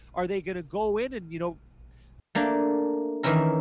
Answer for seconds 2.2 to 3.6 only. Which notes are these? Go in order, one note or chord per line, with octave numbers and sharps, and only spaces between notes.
A3 A#3 D4
D#3 E3 C#4 E4 A#4